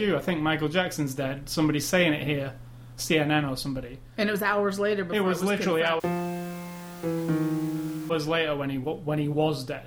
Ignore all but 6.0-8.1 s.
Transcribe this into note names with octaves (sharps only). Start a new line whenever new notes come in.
F3
E3
D#3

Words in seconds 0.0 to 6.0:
to you, I think Michael Jackson's dead. Somebody's saying it here. CNN or somebody. And it was hours later. Before It was literally confirmed.